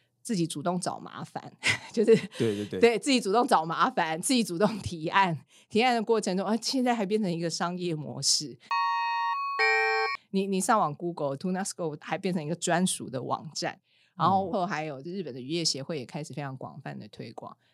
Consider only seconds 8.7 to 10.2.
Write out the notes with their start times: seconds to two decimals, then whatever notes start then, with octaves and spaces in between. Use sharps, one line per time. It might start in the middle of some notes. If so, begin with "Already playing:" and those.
8.71 A#5 C#6
9.59 A4 G5 A#6 C#7 D7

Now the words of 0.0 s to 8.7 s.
自己主动找麻烦，就是对对对，对自己主动找麻烦，自己主动提案，提案的过程中啊，现在还变成一个商业模式。